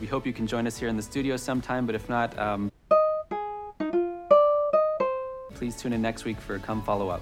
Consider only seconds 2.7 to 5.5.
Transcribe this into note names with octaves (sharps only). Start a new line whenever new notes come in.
D#5
G#4
D#4
F4
D5
D#5
C5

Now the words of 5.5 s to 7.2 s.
please tune in next week for Come Follow Up.